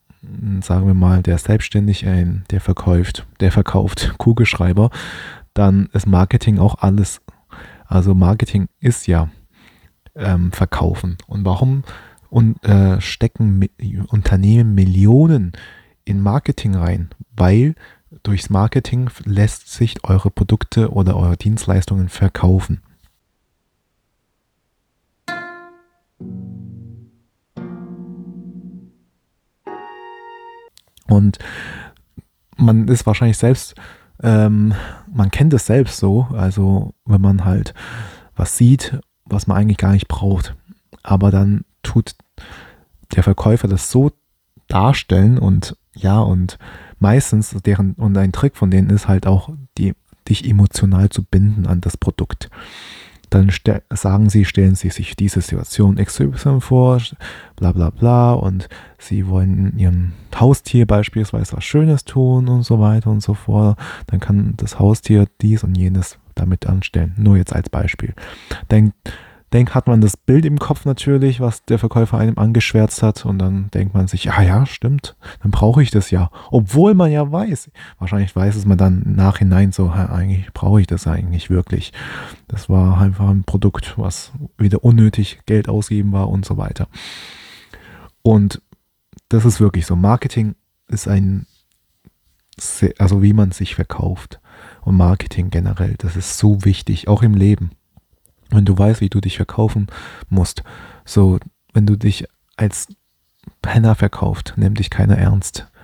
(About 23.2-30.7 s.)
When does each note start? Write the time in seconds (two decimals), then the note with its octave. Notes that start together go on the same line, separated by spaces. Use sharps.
25.28 F4
26.20 F#2 A#2 F#3
27.57 B1 F3 A#3
29.67 F#4 G#4 A#4 A#5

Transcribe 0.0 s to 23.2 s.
hm, sagen wir mal, der selbstständig ein, der verkauft, der verkauft Kugelschreiber, dann ist Marketing auch alles. Also Marketing ist ja ähm, verkaufen. Und warum und, äh, stecken Unternehmen Millionen in Marketing rein? Weil durchs Marketing lässt sich eure Produkte oder eure Dienstleistungen verkaufen.